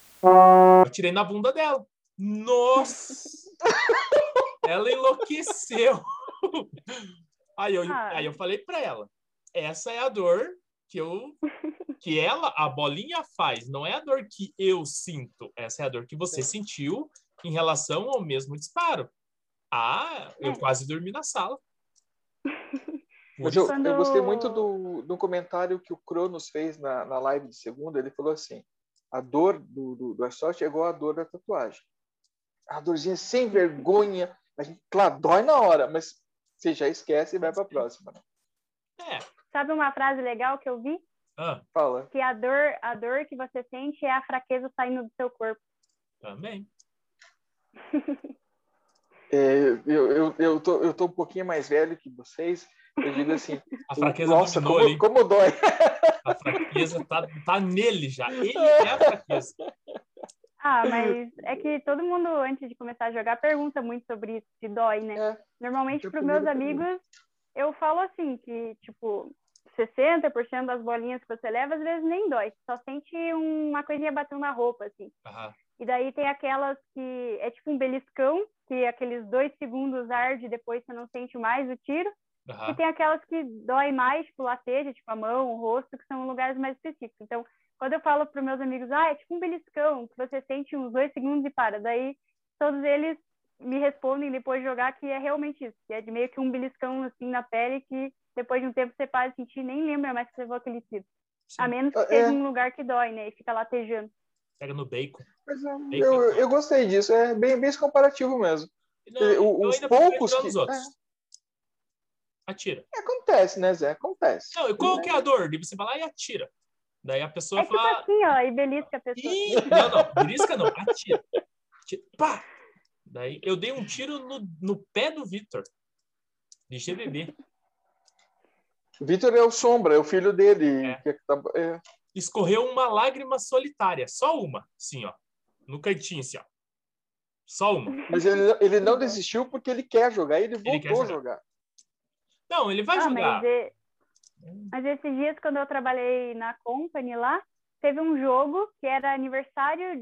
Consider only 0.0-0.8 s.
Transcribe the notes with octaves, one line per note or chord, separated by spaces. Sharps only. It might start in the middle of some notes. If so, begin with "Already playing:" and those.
F#3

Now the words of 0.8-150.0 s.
atirei na bunda dela. Nossa! ela enlouqueceu. Aí eu, ah. aí eu falei para ela: essa é a dor que eu que ela, a bolinha faz, não é a dor que eu sinto, essa é a dor que você Sim. sentiu em relação ao mesmo disparo. Ah, eu é. quase dormi na sala. Mas eu, eu gostei muito do, do comentário que o Cronos fez na, na live de segunda. Ele falou assim: a dor do, do, do Airsoft é igual a dor da tatuagem. A dorzinha sem vergonha, a gente, claro, dói na hora, mas você já esquece e vai para a próxima. Né? É. Sabe uma frase legal que eu vi? Ah. Fala. Que a dor, a dor que você sente é a fraqueza saindo do seu corpo. Também. é, eu, eu, eu, tô, eu tô um pouquinho mais velho que vocês. Eu digo assim, a fraqueza nossa, como, como dói. A fraqueza tá, tá nele já. Ele é a fraqueza. Ah, mas é que todo mundo, antes de começar a jogar, pergunta muito sobre isso, se dói, né? É, Normalmente, para os meus amigos, eu falo assim, que, tipo, 60% das bolinhas que você leva, às vezes nem dói. Só sente uma coisinha batendo na roupa, assim. Uhum. E daí tem aquelas que é tipo um beliscão, que aqueles dois segundos arde, depois você não sente mais o tiro. Uhum. E tem aquelas que dói mais, tipo lateja, tipo a mão, o rosto, que são lugares mais específicos. Então, quando eu falo para meus amigos, ah, é tipo um beliscão, que você sente uns dois segundos e para. Daí, todos eles me respondem depois de jogar que é realmente isso, que é de meio que um beliscão assim na pele que depois de um tempo você para de sentir nem lembra mais que levou aquele tiro. Sim. A menos que seja é. um lugar que dói, né? E fica latejando. Pega no bacon. Mas, bacon. Eu, eu gostei disso, é bem, bem comparativo mesmo. Não, os poucos que... É atira. Acontece, né, Zé? Acontece. Não, e qual é. que é a dor? você vai lá e atira. Daí a pessoa é tipo fala. assim, ó, e belisca a pessoa. Ih, não, não, belisca não, atira. atira. Pá! Daí eu dei um tiro no, no pé do Vitor. Deixei beber. Vitor é o Sombra, é o filho dele. É. Que tá, é. Escorreu uma lágrima solitária, só uma, assim, ó. No cantinho, assim, ó. Só uma. Mas ele, ele não desistiu porque ele quer jogar e ele voltou ele jogar. a jogar. Não, ele vai ah, jogar. Mas, é... mas esses dias, quando eu trabalhei na company lá, teve um jogo que era aniversário